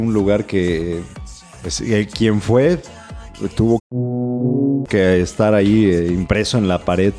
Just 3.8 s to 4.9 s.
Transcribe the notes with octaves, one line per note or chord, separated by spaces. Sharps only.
B2
C#3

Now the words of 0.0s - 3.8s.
un lugar que pues, eh, quien fue tuvo